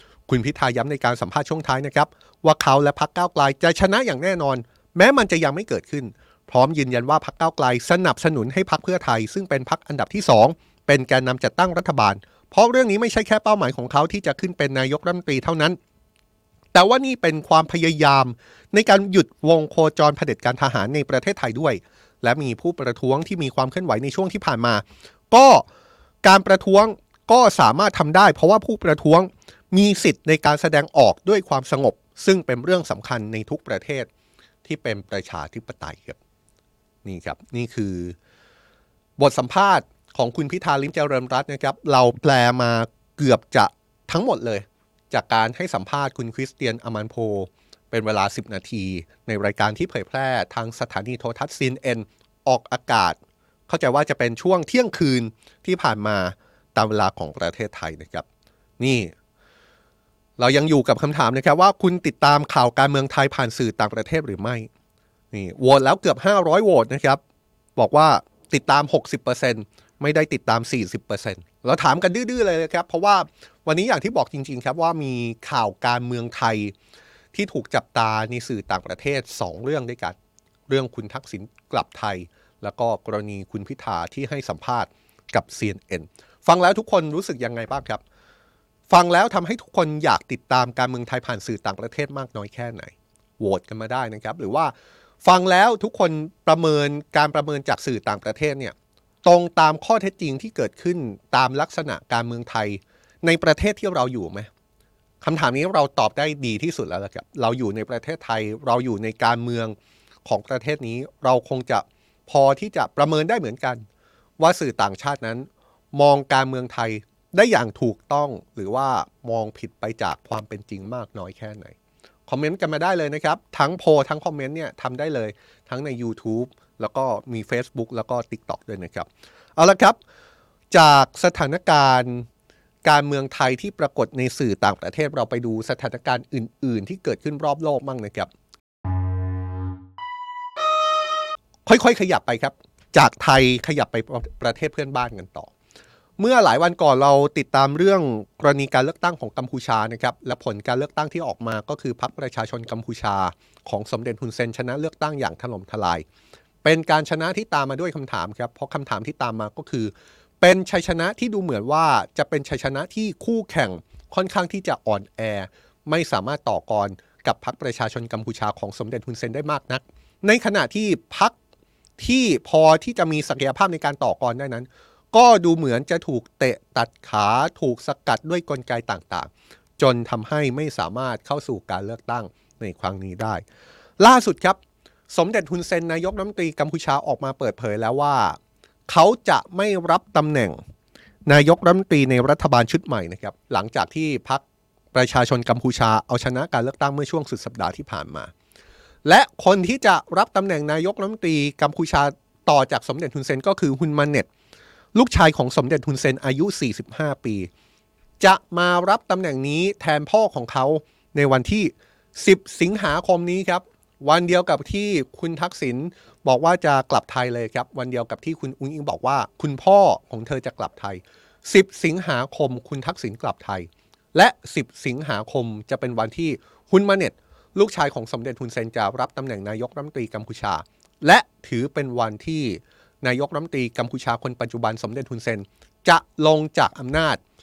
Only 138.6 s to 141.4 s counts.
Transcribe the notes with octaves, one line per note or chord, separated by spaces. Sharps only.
F#2
B5
D#5 E6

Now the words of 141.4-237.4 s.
ค่อยๆ ขยับไปครับจากไทยขยับไปประเทศเพื่อนบ้านกันต่อเมื่อหลายวันก่อนเราติดตามเรื่องกรณีการเลือกตั้งของกัมพูชานะครับและผลการเลือกตั้งที่ออกมาก็คือพรรคประชาชนกัมพูชาของสมเด็จฮุนเซนชนะเลือกตั้งอย่างถล่มทลายเป็นการชนะที่ตามมาด้วยคำถามครับเพราะคำถามที่ตามมาก็คือเป็นชัยชนะที่ดูเหมือนว่าจะเป็นชัยชนะที่คู่แข่งค่อนข้างที่จะอ่อนแอไม่สามารถต่อกรกับพรรคประชาชนกัมพูชาของสมเด็จฮุนเซนได้มากนักในขณะที่พรรคที่พอที่จะมีศักยภาพในการต่อกรได้นั้นก็ดูเหมือนจะถูกเตะตัดขาถูกสกัดด้วยกลไกต่างๆ จนทำให้ไม่สามารถเข้าสู่การเลือกตั้งในครั้งนี้ได้ล่าสุดครับสมเด็จฮุนเซนนายกรัฐมนตรีกัมพูชาออกมาเปิดเผยแล้วว่าเขาจะไม่รับตำแหน่งนายกรัฐมนตรีในรัฐบาลชุดใหม่นะครับ หลังจากที่พรรคประชาชนกัมพูชาเอาชนะการเลือกตั้งเมื่อช่วงสุดสัปดาห์ที่ผ่านมาและคนที่จะรับตำแหน่งนายกรัฐมนตรีกัมพูชาต่อจากสมเด็จฮุนเซนก็คือฮุนมาเน็ตลูกชายของสมเด็จฮุนเซนอายุ 45 ปี จะมารับตำแหน่งนี้แทนพ่อของเขาในวันที่ 10 สิงหาคมนี้ครับ วันเดียวกับที่คุณทักษิณบอกว่าจะกลับไทยเลยครับ วันเดียวกับที่คุณอุ้งอิงบอกว่า คุณพ่อของเธอจะกลับไทย 10 สิงหาคม คุณทักษิณกลับไทย และ 10 สิงหาคมจะเป็นวันที่ ฮุนมาเน็ตลูกชายของสมเด็จฮุนเซนจะรับตำแหน่งนายกรัฐมนตรีกัมพูชาและถือเป็นวันที่นายกรัฐมนตรีกัมพูชาคนปัจจุบันสมเด็จฮุนเซนจะลงจากอำนาจ